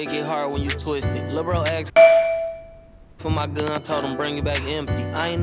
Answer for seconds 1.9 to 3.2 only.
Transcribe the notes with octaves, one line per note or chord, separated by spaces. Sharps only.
E5